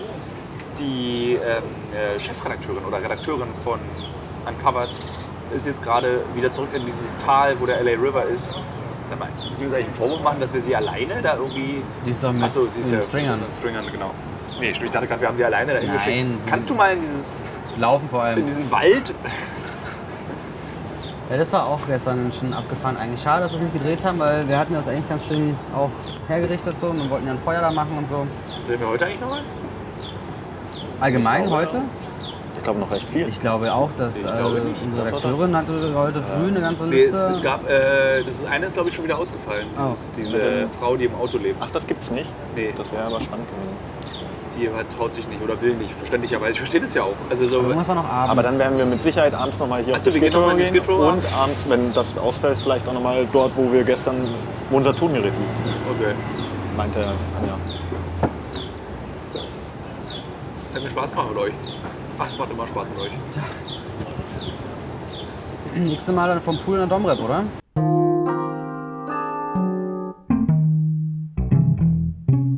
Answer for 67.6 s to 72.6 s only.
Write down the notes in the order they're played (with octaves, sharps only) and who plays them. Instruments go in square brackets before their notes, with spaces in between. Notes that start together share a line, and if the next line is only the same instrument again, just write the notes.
[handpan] D#3 [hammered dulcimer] F3
[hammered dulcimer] C4 G4 A#4
D4 G#4 A5
[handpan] F#3
[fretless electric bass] E1 A3 A#3 C4
D#3
B1
G2 C3 D#3 E3
E1 E3
C3 C#4